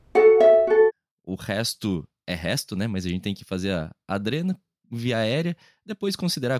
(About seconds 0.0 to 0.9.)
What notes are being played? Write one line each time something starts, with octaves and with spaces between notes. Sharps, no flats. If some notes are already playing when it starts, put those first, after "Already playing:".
F#4 A4 F#5
E5
F#4 A4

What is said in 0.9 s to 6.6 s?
o resto é resto, né? Mas a gente tem que fazer a adrena, via aérea, depois considerar